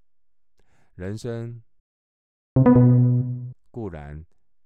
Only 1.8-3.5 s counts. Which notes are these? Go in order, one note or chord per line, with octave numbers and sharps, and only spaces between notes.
C3
B3
B2